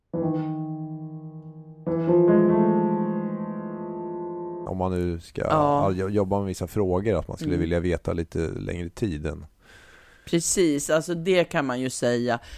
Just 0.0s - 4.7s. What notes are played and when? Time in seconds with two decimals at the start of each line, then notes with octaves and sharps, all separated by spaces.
0.13 E3
0.22 D#3
1.86 E3
2.07 F3
2.28 G#3
2.48 A3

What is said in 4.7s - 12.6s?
om man nu ska ja. jobba med vissa frågor? Att man skulle mm. vilja veta lite längre tid än Precis, alltså det kan man ju säga.